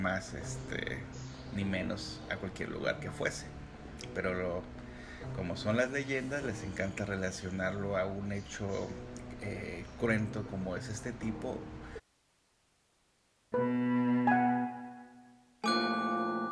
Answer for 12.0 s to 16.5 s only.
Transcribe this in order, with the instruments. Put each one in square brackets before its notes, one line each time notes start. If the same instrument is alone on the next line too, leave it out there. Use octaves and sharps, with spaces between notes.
[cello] B2 [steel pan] B4
[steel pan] F#5 G#5
[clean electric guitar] A#2 F3 A3 [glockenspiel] G#5 D6 F#6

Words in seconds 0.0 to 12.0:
más, este, ni menos a cualquier lugar que fuese. Pero lo, como son las leyendas, les encanta relacionarlo a un hecho eh, cruento como es este tipo